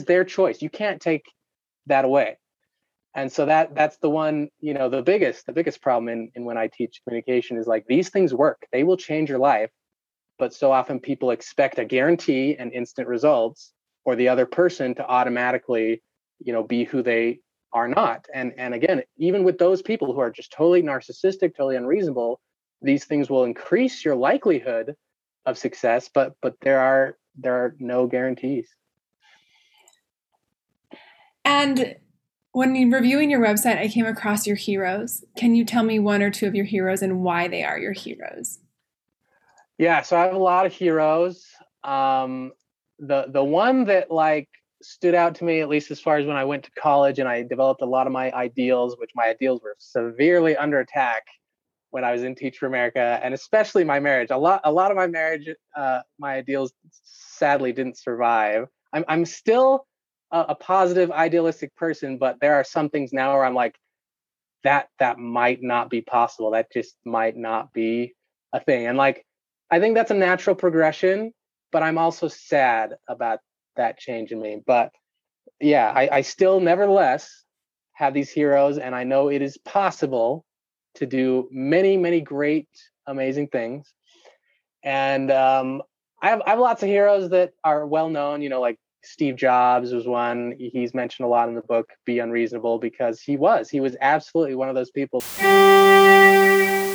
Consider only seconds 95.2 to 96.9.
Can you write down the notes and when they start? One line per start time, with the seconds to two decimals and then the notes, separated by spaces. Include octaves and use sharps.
95.39 G3 G4